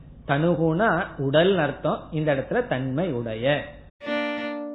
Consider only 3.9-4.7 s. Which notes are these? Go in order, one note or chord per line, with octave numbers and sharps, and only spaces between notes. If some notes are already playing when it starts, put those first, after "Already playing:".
A#3 D4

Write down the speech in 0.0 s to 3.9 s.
தனுகுண உடல் அர்த்தம் இந்த இடத்துல தன்மை உடைய